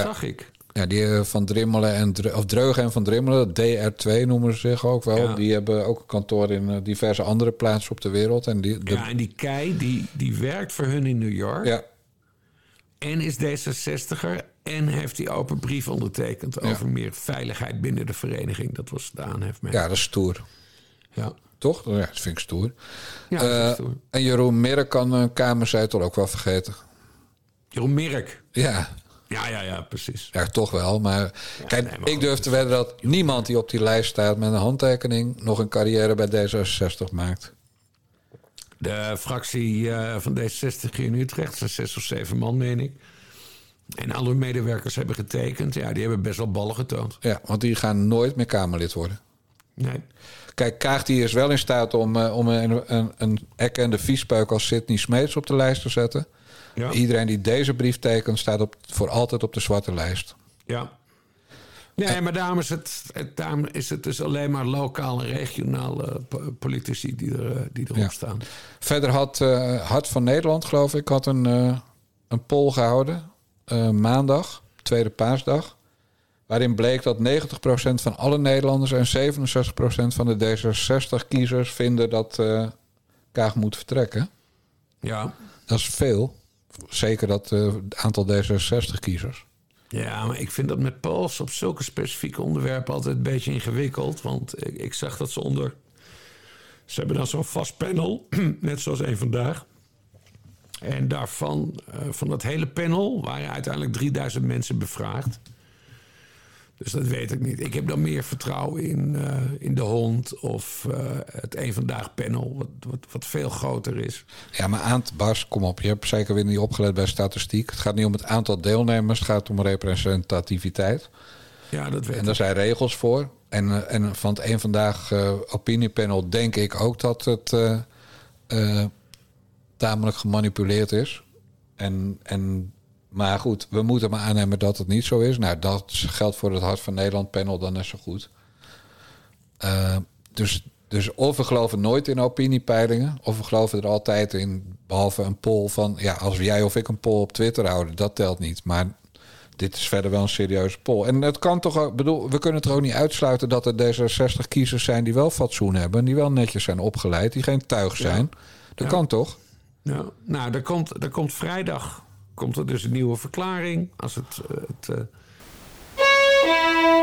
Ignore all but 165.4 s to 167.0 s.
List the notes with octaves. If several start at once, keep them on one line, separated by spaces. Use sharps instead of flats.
C#5
E4